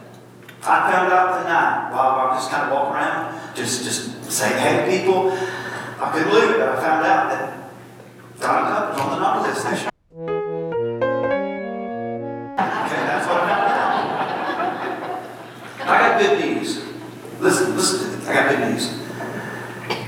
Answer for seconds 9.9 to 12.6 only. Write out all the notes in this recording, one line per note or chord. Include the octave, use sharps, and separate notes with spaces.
E3
G#4
E3
A#2 A#4
C#4 C5
C5
G3 C#5
A#3
A#2
C#4